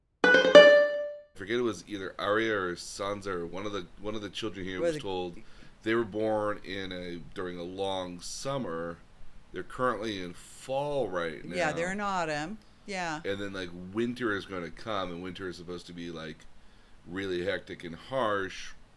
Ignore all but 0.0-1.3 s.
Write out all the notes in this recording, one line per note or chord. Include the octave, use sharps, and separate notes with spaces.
B4
C5
C5
D5